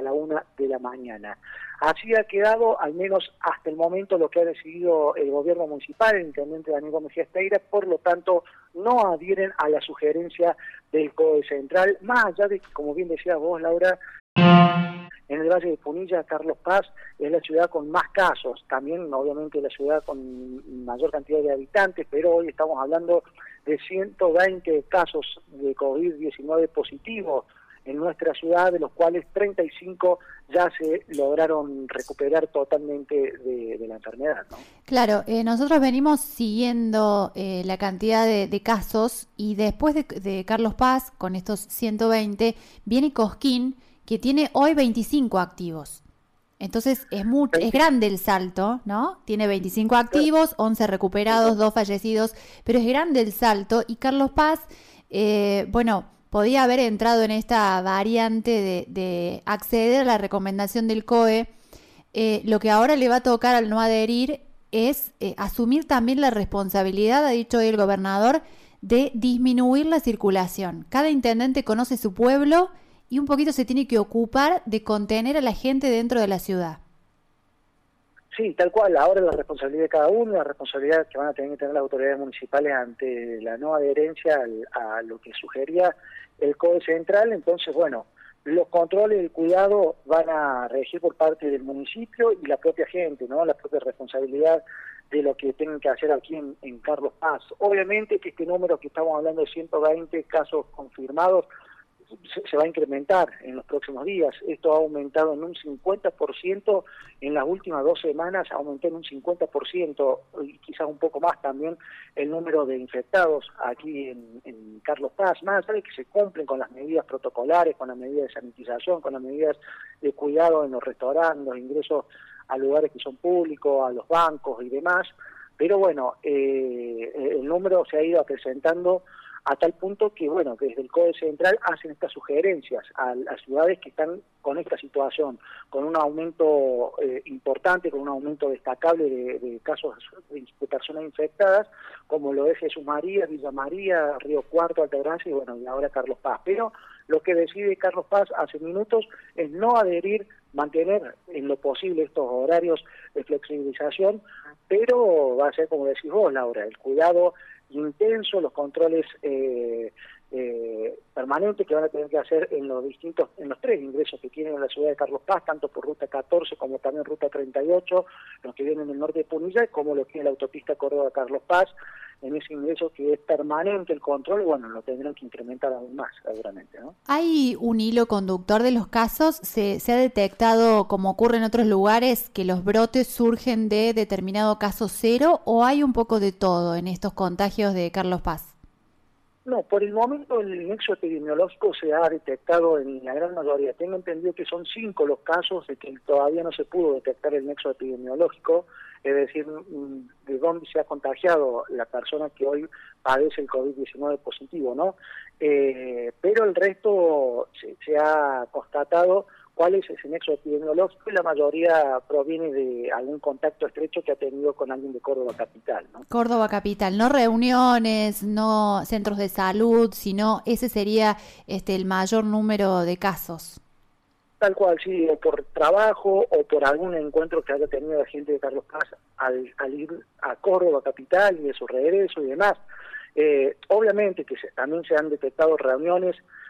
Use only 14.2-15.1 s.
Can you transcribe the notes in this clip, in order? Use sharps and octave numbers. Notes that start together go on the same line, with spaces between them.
F3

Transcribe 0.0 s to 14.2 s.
la una de la mañana. Así ha quedado, al menos hasta el momento, lo que ha decidido el gobierno municipal, el intendente Daniel Gómez Esteira, por lo tanto, no adhieren a la sugerencia del COE Central, más allá de que, como bien decías vos, Laura,